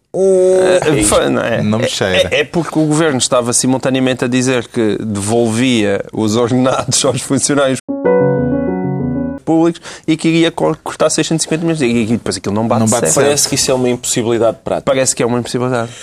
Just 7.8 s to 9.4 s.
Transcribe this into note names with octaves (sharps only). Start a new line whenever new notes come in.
C#4
F#3 B4
C#3
E2
C#4
F#3
C#3
E2
C#4